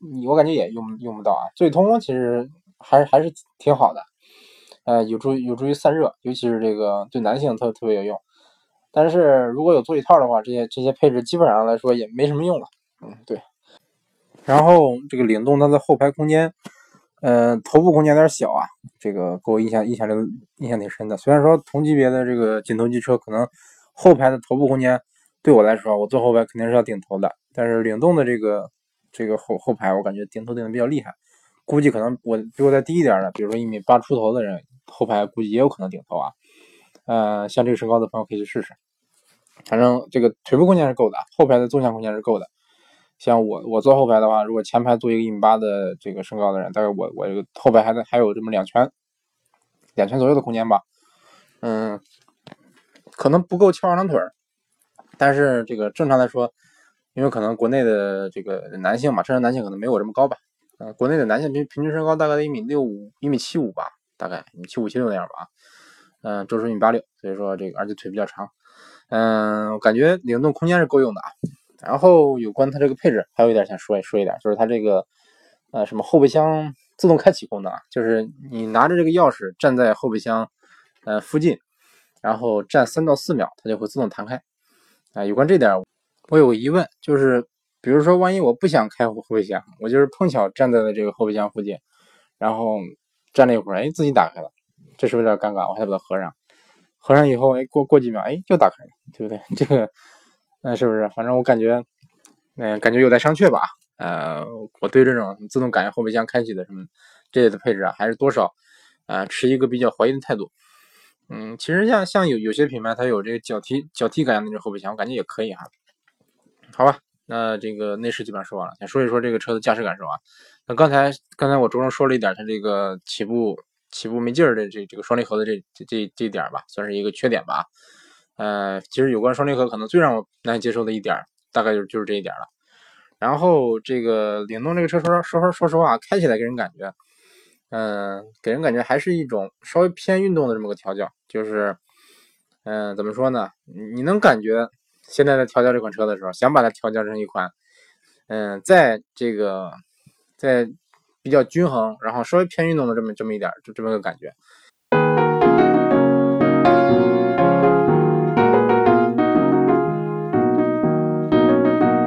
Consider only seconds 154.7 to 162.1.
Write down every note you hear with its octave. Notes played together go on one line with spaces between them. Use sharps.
D#3 A#3 G#4 B4
F#4 A#4
C#3 F3 A#3 F4 G#4
D#4 F#4
D#4 F#4
C#3 F#3 A#3 C#4
C#3 F#3 A#3 D#4
C#4 F4
B2 F#3 A#3
C#3 F3 G#3 C#4 F4
F4 G#4
D#3 F#3 A#3
A#2 G#3 F#4 A#4
G#4 B4
F#4 A#4
B2 A#3 F4 G#4
D#4 F#4
C#3 F#3 A#3 D#4
D#4 F#4
F4 G#4
D#3 G#3
B2 F#3 A#3 D#4 F#4
D#4
D#3 F#3 A#3
B2 F#3 A#3 D#4
C#4
D#4
B2 F#3 A#3 D#4 F#4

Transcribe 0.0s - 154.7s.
我感觉也用用不到啊。座椅通风其实还还是挺好的，呃，有助有助于散热，尤其是这个对男性特特别有用。但是如果有座椅套的话，这些这些配置基本上来说也没什么用了。嗯，对。然后这个领动它的后排空间。呃，头部空间有点小啊，这个给我印象印象留印象挺深的。虽然说同级别的这个紧凑级车可能后排的头部空间对我来说，我坐后排肯定是要顶头的，但是领动的这个这个后后排，我感觉顶头顶的比较厉害。估计可能我比我再低一点的，比如说一米八出头的人，后排估计也有可能顶头啊。呃，像这个身高的朋友可以去试试，反正这个腿部空间是够的，后排的纵向空间是够的。像我我坐后排的话，如果前排坐一个一米八的这个身高的人，大概我我这个后排还得还有这么两圈，两圈左右的空间吧。嗯，可能不够翘二郎腿儿但是这个正常来说，因为可能国内的这个男性嘛，正常男性可能没我这么高吧。嗯，国内的男性平平均身高大概在一米六五、一米七五吧，大概一米七五、七六那样吧。嗯，周叔一米八六，所以说这个而且腿比较长。嗯，我感觉领动空间是够用的啊。然后有关它这个配置，还有一点想说说一点，就是它这个呃什么后备箱自动开启功能啊，就是你拿着这个钥匙站在后备箱呃附近，然后站三到四秒，它就会自动弹开。啊，有关这点我有个疑问，就是比如说万一我不想开后备箱，我就是碰巧站在了这个后备箱附近，然后站了一会儿，哎，自己打开了，这是不是有点尴尬？我还得把它合上，合上以后，哎，过过几秒，哎，又打开了，对不对？这个。那是不是？反正我感觉，嗯，感觉有待商榷吧。呃，我对这种自动感应后备箱开启的什么这类的配置啊，还是多少啊持一个比较怀疑的态度。嗯，其实像像有有些品牌它有这个脚踢脚踢感应的这种后备箱，我感觉也可以哈。好吧，那这个内饰基本上说完了，先说一说这个车的驾驶感受啊。那刚才刚才我着重说了一点，它这个起步起步没劲儿的这这个双离合的这这这这点吧，算是一个缺点吧。呃，其实有关双离合可能最让我难以接受的一点，大概就就是这一点了。然后这个领动这个车，说说说说实话，开起来给人感觉，嗯，给人感觉还是一种稍微偏运动的这么个调教。就是，嗯，怎么说呢？你能感觉现在在调教这款车的时候，想把它调教成一款，嗯，在这个在比较均衡，然后稍微偏运动的这么这么一点，就这么个感觉。